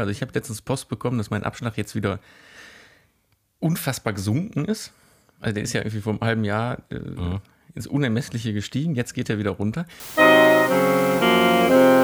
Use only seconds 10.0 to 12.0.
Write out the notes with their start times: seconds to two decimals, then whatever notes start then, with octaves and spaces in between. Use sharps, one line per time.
10.17 C3 F#3 C4 D#4 D#5
10.68 C#3 F#3 C4
11.19 F#2 F3 A#3
11.68 C3 F3 G#3 C4